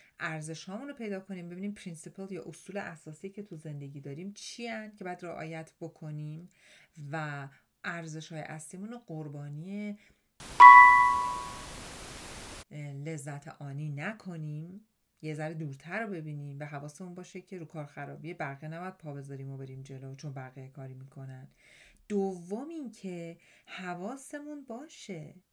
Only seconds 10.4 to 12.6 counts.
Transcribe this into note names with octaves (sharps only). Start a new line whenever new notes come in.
B5 C#6 B6